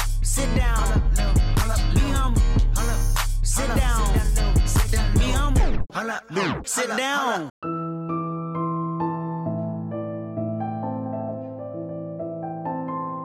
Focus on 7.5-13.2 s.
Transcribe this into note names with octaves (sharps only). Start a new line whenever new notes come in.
E3 E6
E3 D6
E3 C6
E3 A5
A2 E5
E3 D5
A2 E5
G5
C4 A5
G5
E5
G5
C4 E5
D5
E3
D5
E3 E5
G5
C4 A5
C6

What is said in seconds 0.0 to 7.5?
Sit down. Be humble. Sit down. Be humble. Sit down.